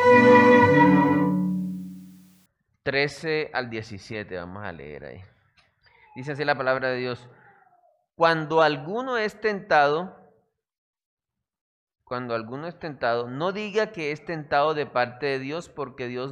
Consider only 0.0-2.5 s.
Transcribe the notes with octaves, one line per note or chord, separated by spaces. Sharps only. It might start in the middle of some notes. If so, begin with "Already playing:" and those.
Already playing: B4
B2 A3 D4
F#2 D3 F#3